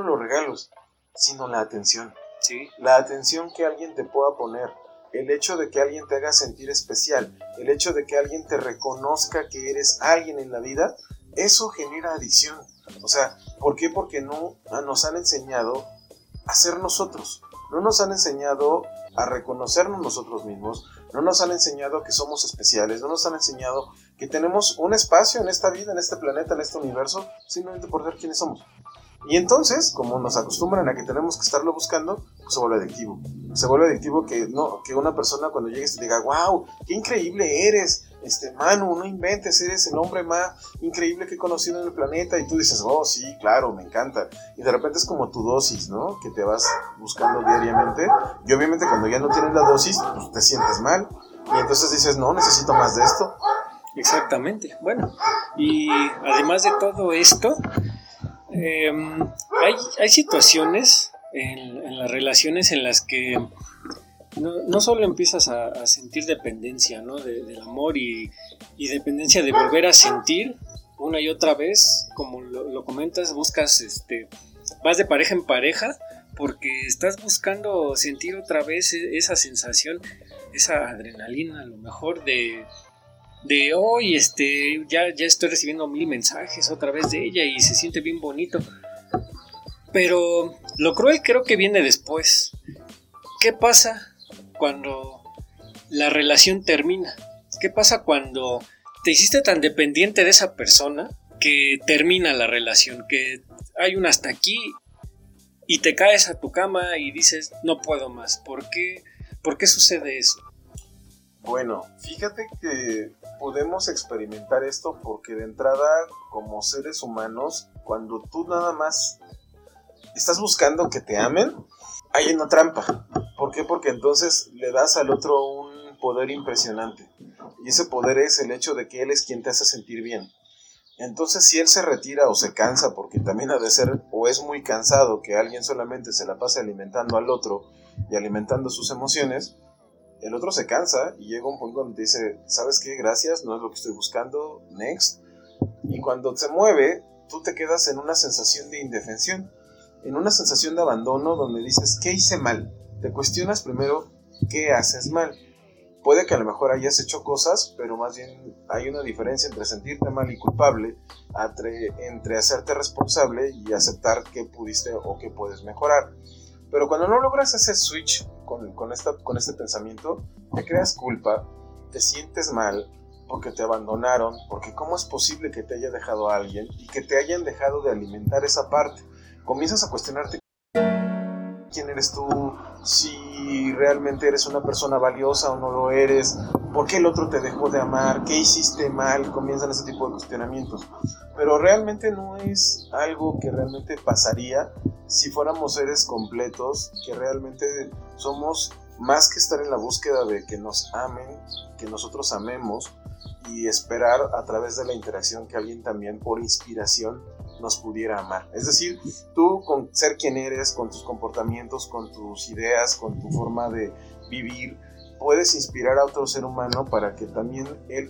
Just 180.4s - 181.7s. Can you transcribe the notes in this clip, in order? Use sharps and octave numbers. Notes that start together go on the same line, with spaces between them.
F#3 A3 C#4 A#4 D5 E5